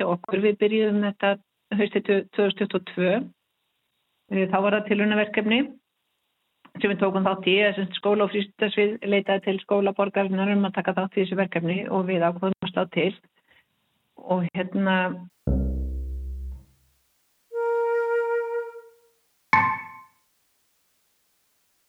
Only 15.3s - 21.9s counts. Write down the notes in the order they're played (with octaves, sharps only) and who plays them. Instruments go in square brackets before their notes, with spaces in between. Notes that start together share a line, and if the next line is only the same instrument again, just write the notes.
[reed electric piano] C2
[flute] A#4
[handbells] A5 C6 A6 C#7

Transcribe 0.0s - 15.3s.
hjá okkur. Við byrjuðum þetta höstið 2022. Eh, þá var það tilhörnaverkefni sem við tókum þátt í. Skóla og frístasvið leitaði til skólaborgarinnar um að taka þátt í þessu verkefni og við ákvöðum að slá til og hérna